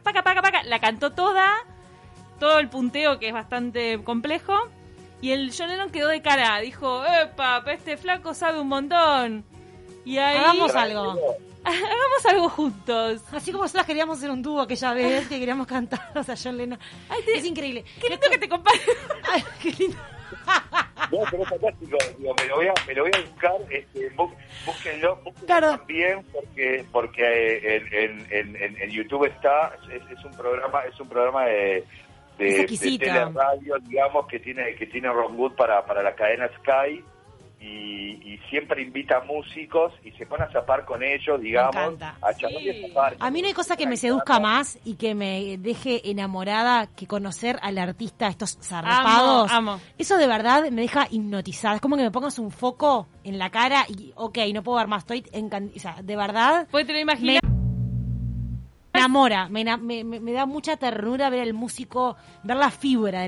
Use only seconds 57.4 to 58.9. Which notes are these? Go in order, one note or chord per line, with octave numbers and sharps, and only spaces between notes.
B1 A#2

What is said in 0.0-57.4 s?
Paca, paca, paca. La cantó toda. Todo el punteo, que es bastante complejo. Y el John Lennon quedó de cara. Dijo, epa, este flaco sabe un montón. Y ahí... Hagamos algo. Hagamos algo juntos. Así como nosotros queríamos hacer un dúo aquella vez que queríamos cantar a John Lennon. Es increíble. Qué lindo que te compare. Ay, qué lindo. No, pero es fantástico. Digo, me, lo voy a, me lo voy a buscar. Este, bú- búsquenlo, búsquenlo Claro. también porque porque eh, en, en, en, en- en YouTube está. Es, es un programa es un programa de, de, de teleradio, digamos, que tiene que tiene Ron Wood para, para la cadena Sky. Y, y siempre invita músicos y se pone a zapar con ellos, digamos, encanta. a charlar y Sí. a zapar. A mí no hay cosa que me seduzca más y que me deje enamorada que conocer al artista, estos zarpados. amo. Eso de verdad me deja hipnotizada. Es como que me pongas un foco en la cara y, ok, no puedo ver más. Estoy encan- o sea, de verdad, Pues te lo me imaginas.